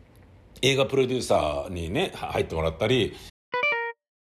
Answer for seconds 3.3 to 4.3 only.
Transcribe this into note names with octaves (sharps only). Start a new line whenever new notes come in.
B4
D5
A#4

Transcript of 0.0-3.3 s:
映画プロデューサーにね、入ってもらったり、